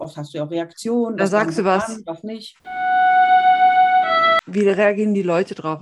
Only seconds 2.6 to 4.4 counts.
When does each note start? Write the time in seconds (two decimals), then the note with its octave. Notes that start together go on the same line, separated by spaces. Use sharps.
2.71 F#5
4.06 E5